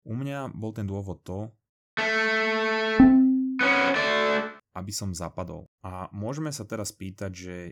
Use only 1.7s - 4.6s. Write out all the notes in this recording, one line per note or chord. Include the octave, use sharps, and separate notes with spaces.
A3
C4
B3 C#4
A3 D5